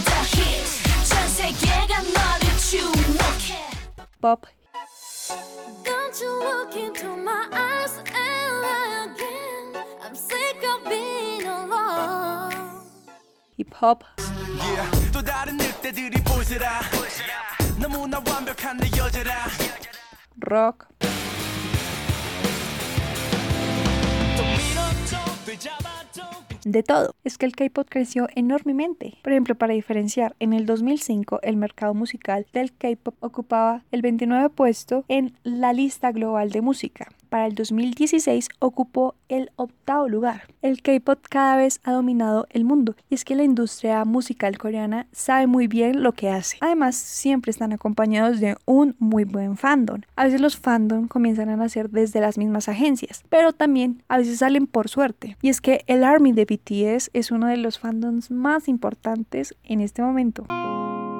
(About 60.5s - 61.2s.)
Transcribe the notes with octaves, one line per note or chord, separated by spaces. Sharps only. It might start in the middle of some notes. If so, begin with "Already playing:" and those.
Already playing: B2 F4
G#3 C#4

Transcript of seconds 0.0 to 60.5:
pop, hip hop, rock. De todo, es que el K-pop creció enormemente. Por ejemplo, para diferenciar, en el 2005 el mercado musical del K-pop ocupaba el 29 puesto en la lista global de música para el 2016 ocupó el octavo lugar. El K-pop cada vez ha dominado el mundo y es que la industria musical coreana sabe muy bien lo que hace. Además, siempre están acompañados de un muy buen fandom. A veces los fandom comienzan a nacer desde las mismas agencias, pero también a veces salen por suerte. Y es que el ARMY de BTS es uno de los fandoms más importantes en este momento.